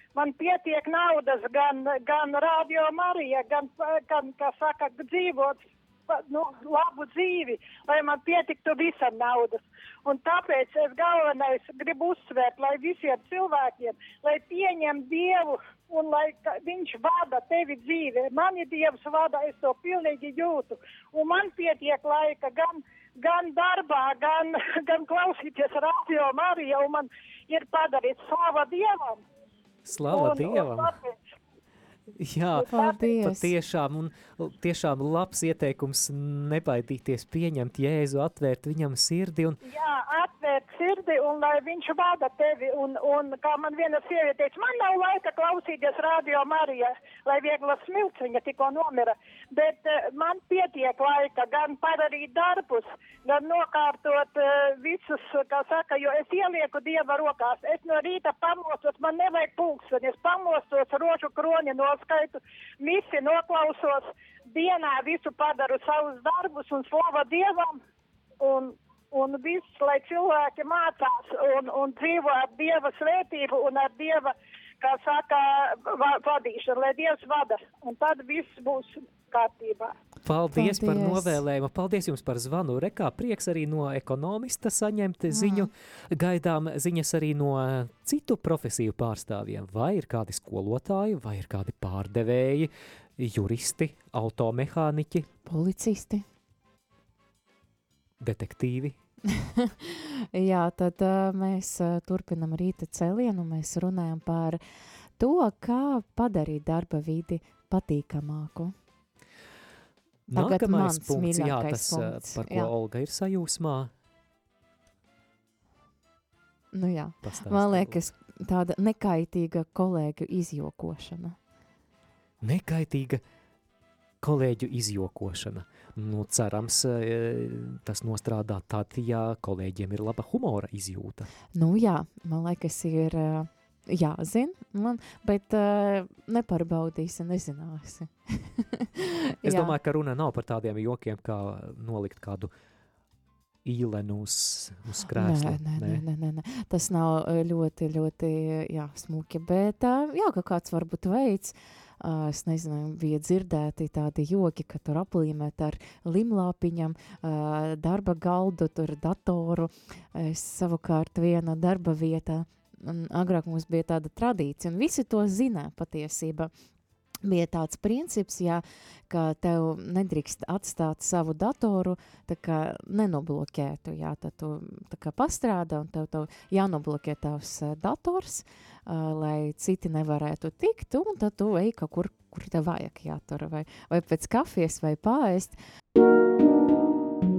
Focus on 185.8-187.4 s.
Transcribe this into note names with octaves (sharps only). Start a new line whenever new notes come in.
A#3 D#4 F#4 A#4
B3 D4 D#4
D#4
F#3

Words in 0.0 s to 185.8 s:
man pietiek naudas, gan, gan radio Marija, gan, gan, kā saka, dzīvot nu, labu dzīvi, lai man pietiktu visam naudas. Un tāpēc es galvenais gribu uzsvērt, lai visiem cilvēkiem, lai pieņem Dievu un lai viņš vada tevi dzīvi. Mani Dievs vada, es to pilnīgi jūtu. Un man pietiek laika gan, gan darbā, gan, gan klausīties radio Mariju, un man ir padarīts slava Dievam. Slava un, Dievam! Un tāpēc, Jā, Paldies. patiešām, un tiešām labs ieteikums nebaidīties pieņemt Jēzu, atvērt viņam sirdi un Jā, atvērt sirdi un lai viņš vada tevi. Un, un kā man viena sieviete teica, man nav laika klausīties radio Marija, lai viegla smilts viņa tikko nomira. Bet uh, man pietiek laika gan padarīt darbus, gan nokārtot uh, visus, kā saka, jo es ielieku Dieva rokās. Es no rīta pamostos, man nevajag pulksteni, es pamostos rožu kroni noskaitu, visi noklausos, dienā visu padaru savus darbus un slava Dievam. Un, un viss, lai cilvēki mācās un, un dzīvo ar Dieva svētību un ar Dieva, kā saka, va, vadīšanu, lai Dievs vada. Un tad viss būs kārtībā. Paldies, Paldies par novēlējumu, paldies jums par zvanu. Rekā prieks arī no ekonomista saņemt ziņu. Gaidām ziņas arī no citu profesiju pārstāvjiem. Vai ir kādi skolotāji, vai ir kādi pārdevēji, juristi, automehāniķi, Policisti. detektīvi. Jā, tad uh, mēs uh, turpinam rīta celienu, mēs runājam par to, kā padarīt darba vidi patīkamāku. Tagad Nākamais punkts, jā, tas, uh, punkts, par ko jā. Olga ir sajūsmā. Nu jā, Pastāsti, man liekas, tāda nekaitīga kolēģu izjokošana. Nekaitīga kolēģu izjokošana. Nu, cerams, eh, tas nostrādā tad, ja kolēģiem ir laba humora izjūta. Nu jā, man liekas, ir uh, jāzina, man, bet uh, nepārbaudīsi, nezināsi. Es domāju, ka runa nav par tādiem jokiem, kā nolikt kādu īlenu uz, uz krēsla. Nē, nē, nē, nē, nē. Tas nav eh, ļoti, ļoti jā, smuki, bet ā, jā, ka kāds varbūt veids, es nezinu, bija dzirdēti tādi joki, ka tur aplīmēt ar limlāpiņam darba galdu, tur datoru, es savukārt viena darba vietā, un agrāk mums bija tāda tradīcija, un visi to zina patiesība, bija tāds princips, jā, ka tev nedrīkst atstāt savu datoru, nenobloķētu, jā, tad tu pastrādā un tev, tev jānoblokē tavs eh, dators, uh, lai citi nevarētu tikt, un tad tu ej kaut kur, kur tev vajag, jā, tur vai, vai pēc kafijas vai pārēst,